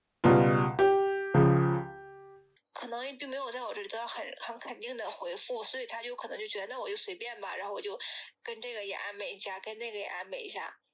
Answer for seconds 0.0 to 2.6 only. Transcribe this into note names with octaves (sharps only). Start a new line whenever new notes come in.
C#2 B2 G3 F4
G4
C#2 C#3 F3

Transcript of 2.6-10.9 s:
可能也并没有在我这里得到很很肯定的回复，所以他就可能就觉得那我就随便吧，然后我就跟这个也暧昧一下，跟那个也暧昧一下。